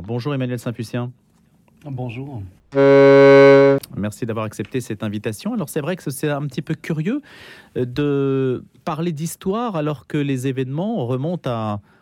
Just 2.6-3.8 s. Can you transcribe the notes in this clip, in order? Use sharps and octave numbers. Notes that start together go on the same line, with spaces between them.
C#3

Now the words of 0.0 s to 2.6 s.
Bonjour Emmanuel Saint-Fucien. Bonjour.